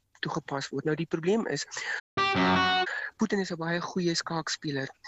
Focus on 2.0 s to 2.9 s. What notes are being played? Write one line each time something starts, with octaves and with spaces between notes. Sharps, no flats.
G4
F#2
F#4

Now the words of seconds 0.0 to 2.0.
toegepas word. Nou die probleem is